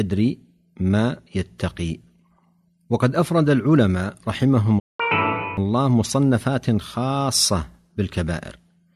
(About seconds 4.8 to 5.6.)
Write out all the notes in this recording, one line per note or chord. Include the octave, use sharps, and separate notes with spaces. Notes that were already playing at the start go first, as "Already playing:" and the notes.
A#4
A1 G2 E3 A4 B4